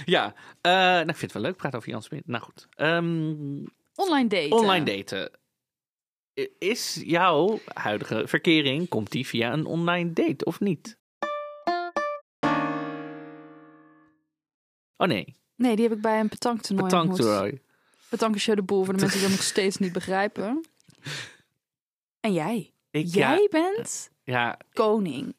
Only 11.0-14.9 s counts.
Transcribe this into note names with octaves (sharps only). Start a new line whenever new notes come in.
D5
F4
D5
D#3 A#3 C#4 D4